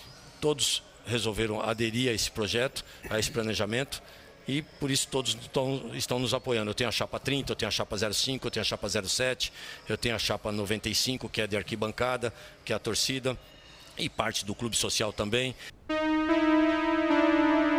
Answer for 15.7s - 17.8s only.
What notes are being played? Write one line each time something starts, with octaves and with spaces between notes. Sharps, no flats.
D#4
E4
D#4
D4